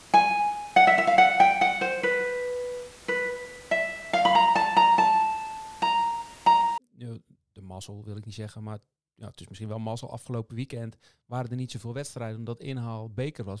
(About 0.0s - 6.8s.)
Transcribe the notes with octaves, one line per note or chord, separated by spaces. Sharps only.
G#5
F#5
E5
E5
F5
F#5
G5
F#5
C5
B4
B4
E5
F5
B5
A#5
A5
A#5
A5
A#5
A#5